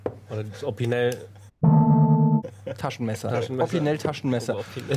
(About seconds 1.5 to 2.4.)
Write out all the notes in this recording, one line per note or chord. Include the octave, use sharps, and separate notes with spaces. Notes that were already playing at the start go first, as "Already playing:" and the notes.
D3 D#3 A3 A#3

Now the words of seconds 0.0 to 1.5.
Oder das Opinel.